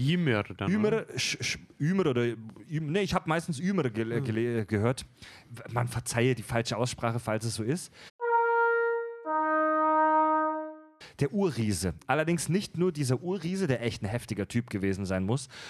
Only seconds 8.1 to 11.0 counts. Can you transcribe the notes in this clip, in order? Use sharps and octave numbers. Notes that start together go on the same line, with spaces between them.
A#4
D#4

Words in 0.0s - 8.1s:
Jimmer dann. Ümer, sch, sch, Ümer oder Üm, nee, ich habe meistens Ümer ge, ge, gehört. Man verzeihe die falsche Aussprache, falls es so ist.